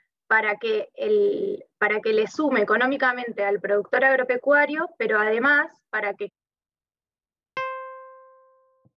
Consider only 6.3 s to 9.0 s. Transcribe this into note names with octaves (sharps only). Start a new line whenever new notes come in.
C5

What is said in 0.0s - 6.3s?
para que, el, para que le sume económicamente al productor agropecuario, pero además para que